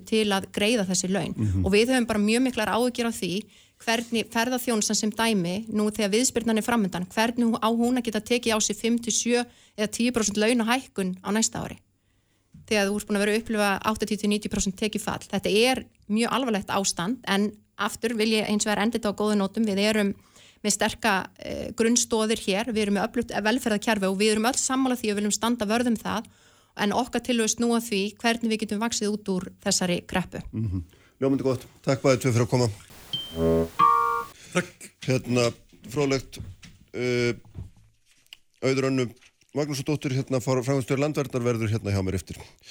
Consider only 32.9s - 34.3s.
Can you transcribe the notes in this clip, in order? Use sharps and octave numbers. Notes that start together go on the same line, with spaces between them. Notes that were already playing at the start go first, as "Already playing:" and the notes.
G7
E2
A#4 C#6 D6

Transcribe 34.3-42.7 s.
Takk. Hérna, frólægt, uh, auður önnu, Magnús og Dóttir, hérna, frangastjóður landverðnar verður hérna hjá mér eftir